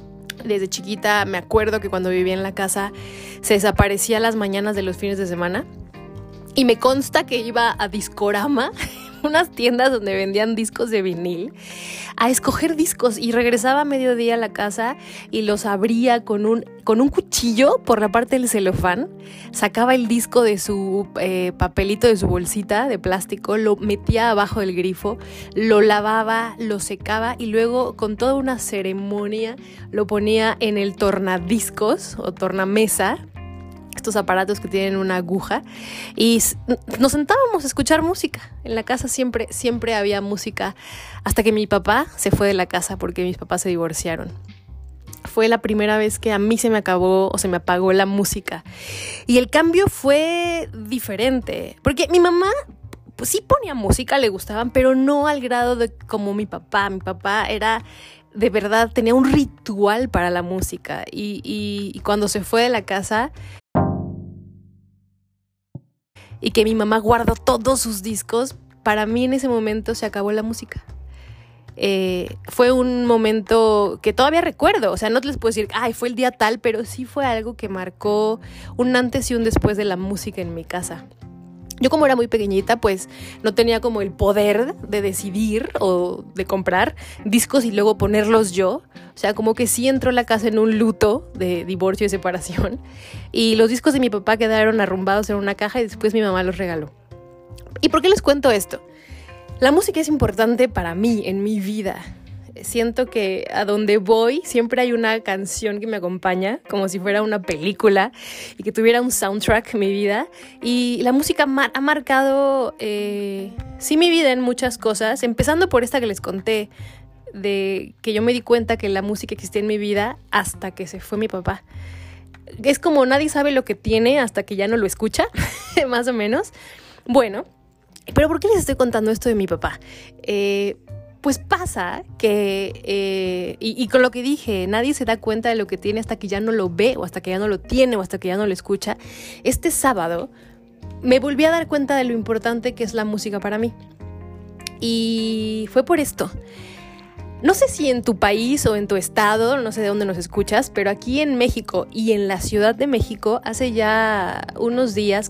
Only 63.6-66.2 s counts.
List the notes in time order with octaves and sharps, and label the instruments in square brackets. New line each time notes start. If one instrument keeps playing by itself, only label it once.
[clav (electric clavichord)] G1 F2 D#4 F4 G4